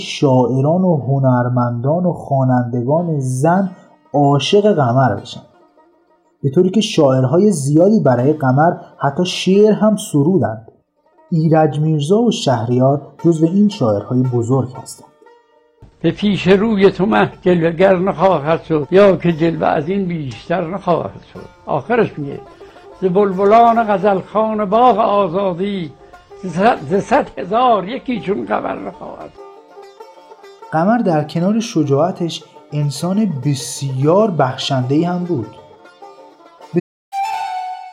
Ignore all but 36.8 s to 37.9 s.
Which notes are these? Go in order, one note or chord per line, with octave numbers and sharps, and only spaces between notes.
G5
A5
F#5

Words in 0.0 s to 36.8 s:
شاعران و هنرمندان و خوانندگان زن عاشق قمر بشن. به طوری که شاعرهای زیادی برای قمر حتی شعر هم سرودند. ایرج میرزا و شهریار جزو این شاعرهای بزرگ هستند. به پیش روی تو مه جلوگر نخواهد شد یا که جلوه از این بیشتر نخواهد شد. آخرش میگه ز بلبلان غزلخان باغ آزادی ز صد هزار یکی چون قمر نخواهد. قمر در کنار شجاعتش انسان بسیار بخشنده هم بود. به